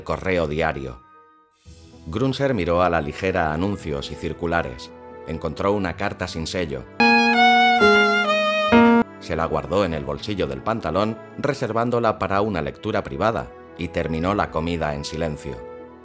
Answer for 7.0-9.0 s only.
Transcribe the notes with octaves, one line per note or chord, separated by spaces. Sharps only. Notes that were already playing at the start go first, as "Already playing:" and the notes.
Already playing: A#3 G#5
F#5
G#3 F5
D#5
A#3